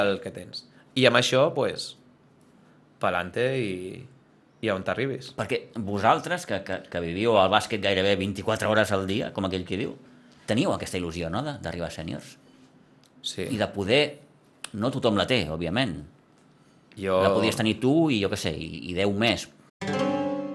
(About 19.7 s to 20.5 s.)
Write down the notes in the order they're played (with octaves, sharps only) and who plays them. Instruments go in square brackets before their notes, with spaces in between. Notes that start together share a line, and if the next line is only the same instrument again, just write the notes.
[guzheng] G3
D3
C4
C#4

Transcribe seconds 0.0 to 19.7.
el que tens. I amb això, pues, pa'lante i, i a on t'arribis. Perquè vosaltres, que, que, que viviu al bàsquet gairebé 24 hores al dia, com aquell que diu, teníeu aquesta il·lusió, no?, d'arribar a sèniors. Sí. I de poder... No tothom la té, òbviament. jo, La podies tenir tu i jo què sé, i, i 10 més.